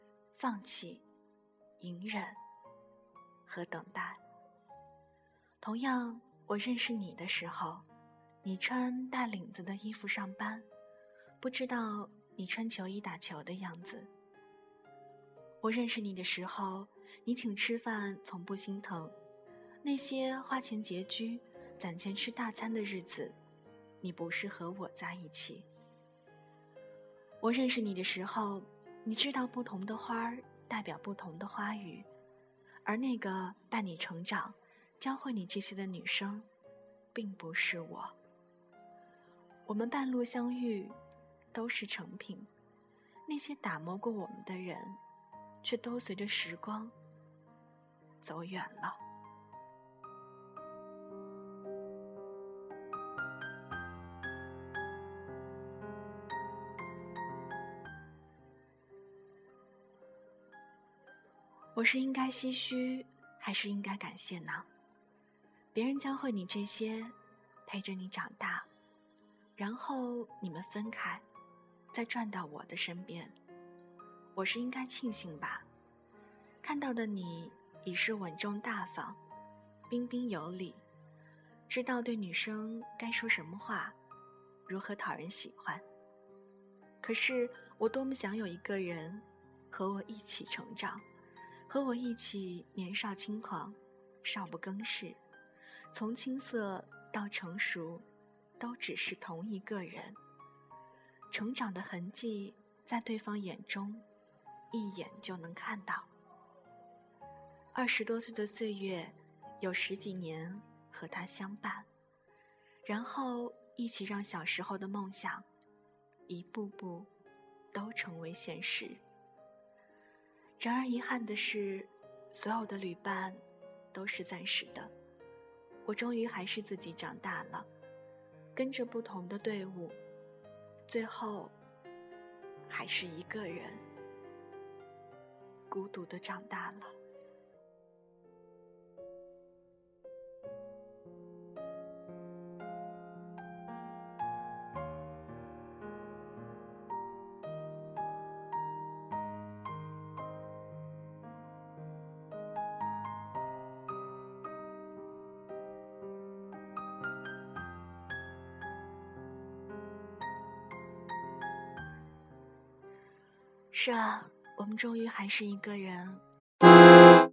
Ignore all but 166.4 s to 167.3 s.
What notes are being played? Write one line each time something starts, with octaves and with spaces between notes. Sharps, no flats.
E3 F3 C4 G#4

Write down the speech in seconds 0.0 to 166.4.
放弃、隐忍和等待。同样。我认识你的时候，你穿大领子的衣服上班，不知道你穿球衣打球的样子。我认识你的时候，你请吃饭从不心疼，那些花钱拮据、攒钱吃大餐的日子，你不是和我在一起。我认识你的时候，你知道不同的花儿代表不同的花语，而那个伴你成长。教会你这些的女生，并不是我。我们半路相遇，都是成品。那些打磨过我们的人，却都随着时光走远了。我是应该唏嘘，还是应该感谢呢？别人教会你这些，陪着你长大，然后你们分开，再转到我的身边，我是应该庆幸吧？看到的你已是稳重大方、彬彬有礼，知道对女生该说什么话，如何讨人喜欢。可是我多么想有一个人，和我一起成长，和我一起年少轻狂，少不更事。从青涩到成熟，都只是同一个人。成长的痕迹在对方眼中，一眼就能看到。二十多岁的岁月，有十几年和他相伴，然后一起让小时候的梦想，一步步都成为现实。然而遗憾的是，所有的旅伴，都是暂时的。我终于还是自己长大了，跟着不同的队伍，最后还是一个人孤独地长大了。是啊，我们终于还是一个人，